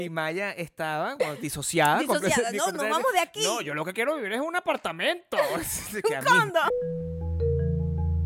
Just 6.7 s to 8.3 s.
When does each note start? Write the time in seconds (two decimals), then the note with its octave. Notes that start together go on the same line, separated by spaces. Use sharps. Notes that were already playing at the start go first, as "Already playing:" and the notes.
Already playing: B4
6.82 E3
7.01 E2
7.21 E2
7.40 C#3 A#4
7.59 E3
7.79 E2
7.98 E2